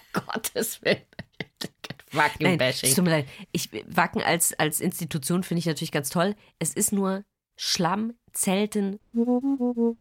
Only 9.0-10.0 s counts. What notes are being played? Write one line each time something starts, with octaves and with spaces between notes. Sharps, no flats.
A#3
B3
C#4
B3
A#3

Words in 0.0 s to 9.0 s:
Gottes Willen. Wacken-Bashing. tut mir leid. Ich, Wacken als, als Institution finde ich natürlich ganz toll. Es ist nur Schlamm, Zelten,